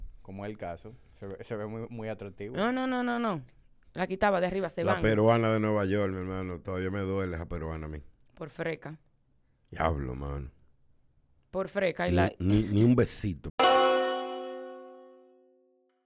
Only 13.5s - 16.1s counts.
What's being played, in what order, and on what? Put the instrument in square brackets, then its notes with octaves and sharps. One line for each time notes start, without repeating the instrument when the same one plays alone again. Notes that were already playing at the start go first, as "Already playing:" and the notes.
[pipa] C4 F#4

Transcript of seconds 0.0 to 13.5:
como es el caso, se ve, se ve muy, muy atractivo. No, no, no, no, no. La quitaba de arriba, se La van. peruana de Nueva York, mi hermano. Todavía me duele esa peruana a mí. Por freca. Diablo, mano. Por freca. Y Ni, la, ni- ni un besito